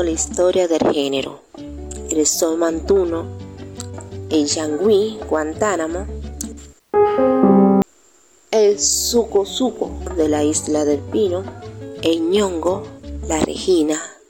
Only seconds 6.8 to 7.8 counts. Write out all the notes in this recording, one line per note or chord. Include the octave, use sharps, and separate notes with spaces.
G#4
C4
G3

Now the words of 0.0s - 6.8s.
la historia del género. El son mantuno, el yangui, Guantánamo,